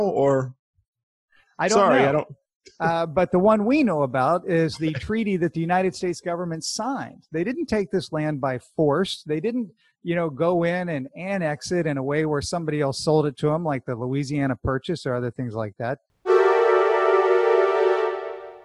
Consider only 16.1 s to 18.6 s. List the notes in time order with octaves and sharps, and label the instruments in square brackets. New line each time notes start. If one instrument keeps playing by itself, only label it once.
[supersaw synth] F#4 G4 A4 A#4 D5 E5